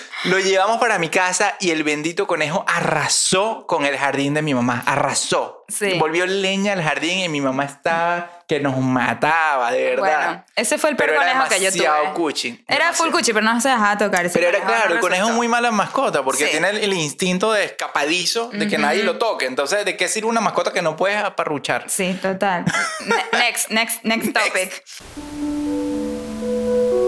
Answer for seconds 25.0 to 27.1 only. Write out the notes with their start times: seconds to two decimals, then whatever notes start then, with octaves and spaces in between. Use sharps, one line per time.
25.17 D4
25.42 D4
25.66 B4
25.91 A3
26.16 A3
26.42 B4
26.67 B4
26.92 F#4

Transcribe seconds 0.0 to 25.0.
lo llevamos para mi casa y el bendito conejo arrasó con el jardín de mi mamá, arrasó. Sí. Volvió leña al jardín y mi mamá estaba que nos mataba, de verdad. Bueno, ese fue el era conejo que yo tuve. demasiado cuchi. Era full cuchi, pero no se dejaba tocar. Pero era claro, el conejo es muy mala mascota porque Sí. tiene el, el instinto de escapadizo de que nadie lo toque. Entonces, ¿de qué sirve una mascota que no puedes aparruchar? Sí, total. Ne- next, next, next topic.